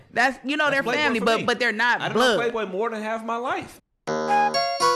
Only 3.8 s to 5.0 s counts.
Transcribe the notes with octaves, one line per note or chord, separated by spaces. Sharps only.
D#2
G#5
C#5 F5
F4 B4 C#6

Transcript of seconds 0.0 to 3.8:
That's you know That's they're Playboy family, but me. but they're not I done blood. known Playboy more than half my life.